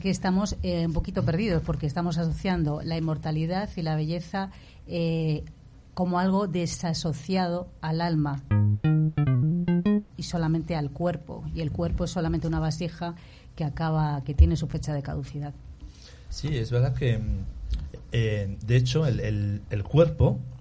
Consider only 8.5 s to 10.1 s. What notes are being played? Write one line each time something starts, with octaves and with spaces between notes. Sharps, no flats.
G#2
D#3
D3
C3
B2
D#3
F3
F3
G#3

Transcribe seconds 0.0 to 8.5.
que estamos un poquito perdidos porque estamos asociando la inmortalidad y la belleza eh, como algo desasociado al alma